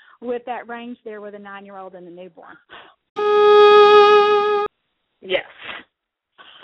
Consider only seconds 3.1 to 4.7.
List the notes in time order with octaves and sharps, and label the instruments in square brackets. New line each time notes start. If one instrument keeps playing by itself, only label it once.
[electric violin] G#4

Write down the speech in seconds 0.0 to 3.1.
with that range there with a nine year old and a newborn.